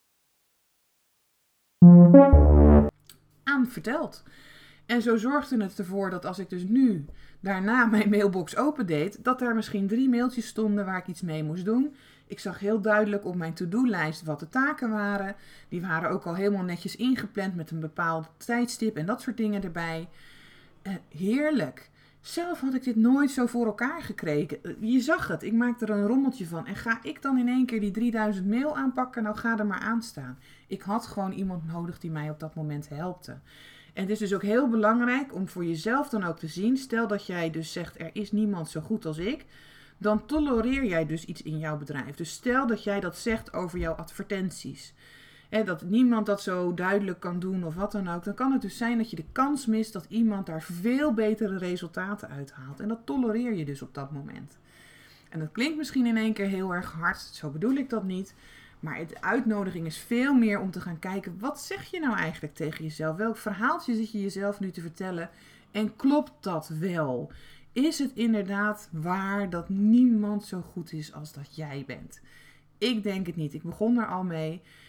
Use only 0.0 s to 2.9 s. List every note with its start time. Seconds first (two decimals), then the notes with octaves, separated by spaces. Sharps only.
1.82 F3
2.14 C#4
2.33 D2